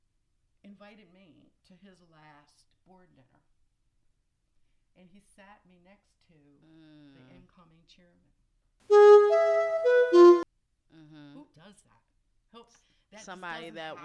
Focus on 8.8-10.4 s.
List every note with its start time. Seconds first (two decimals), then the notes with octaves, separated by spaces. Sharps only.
8.90 G#4
9.30 E5
9.84 B4
10.12 F4